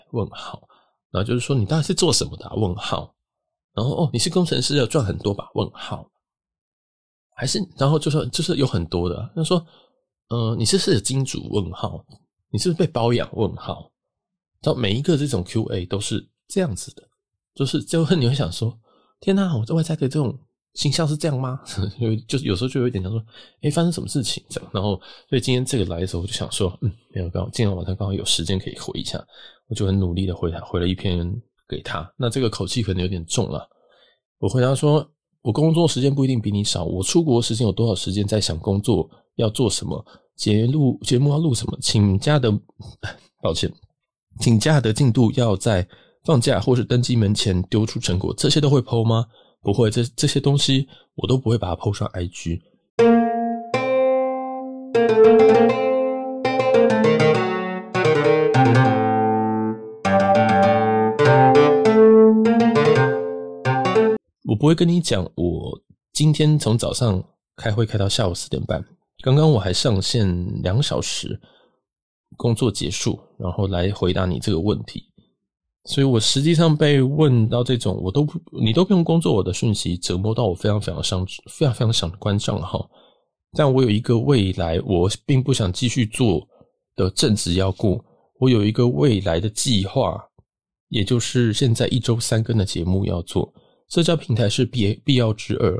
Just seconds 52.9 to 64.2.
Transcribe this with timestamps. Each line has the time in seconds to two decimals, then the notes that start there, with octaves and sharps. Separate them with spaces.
52.99 A#3
53.74 C4
54.95 A#3
55.09 A3
55.24 A#3
55.39 C4
55.49 A3
55.54 A#3
55.69 C4
56.45 C4
56.59 C4
56.74 A#3
56.90 A3
57.04 D#3
57.20 D#3
57.34 F#3
57.95 F#3
58.05 D#3
58.15 D3
58.24 D#3
58.54 C3
58.65 A#2
58.75 C3
58.85 A2
60.05 G2
60.20 G2
60.35 A2
60.49 G2
60.63 A2
61.19 D3
61.25 C3
61.55 D3
61.85 A3
62.45 A#3
62.60 A#3
62.75 D3
62.85 D#3
62.95 C3
63.65 C3
63.85 F#3
63.95 A3